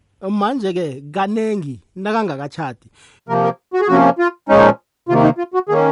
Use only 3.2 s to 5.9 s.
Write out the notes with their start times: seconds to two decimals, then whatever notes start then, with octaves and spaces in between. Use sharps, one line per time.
3.29 C3 F3 A#3 A#4
3.44 A#4
3.74 F#4
3.81 G#4
3.88 C3 F3 A#3 C#4 F#4
4.19 F4
4.49 A#2 F3 G#3 C#4 D#4
5.09 C3 D#3 A#3 F4
5.23 D#4
5.38 F4
5.54 F#4
5.69 D#3 A#3 C#4 G#4